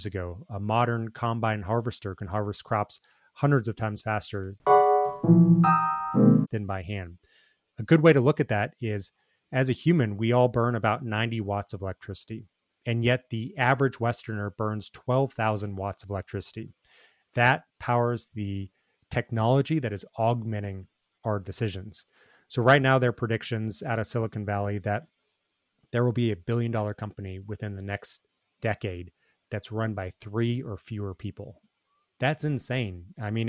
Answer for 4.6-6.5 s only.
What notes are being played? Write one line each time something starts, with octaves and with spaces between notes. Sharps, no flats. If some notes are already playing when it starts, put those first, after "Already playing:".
G#4 D5 F#5 B5 C#6
A#2 E3 F3
G5 A#5 D#6 E6
B2 D#3 G#3 A#3 C4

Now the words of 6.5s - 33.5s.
than by hand. A good way to look at that is as a human, we all burn about 90 watts of electricity. And yet the average Westerner burns 12,000 watts of electricity. That powers the technology that is augmenting our decisions. So, right now, there are predictions out of Silicon Valley that there will be a billion dollar company within the next decade that's run by three or fewer people. That's insane. I mean,